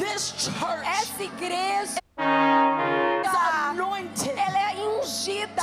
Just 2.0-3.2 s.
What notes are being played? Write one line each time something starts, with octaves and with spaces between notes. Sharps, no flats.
D#3 C#4 D#4
C#3 F4 A#4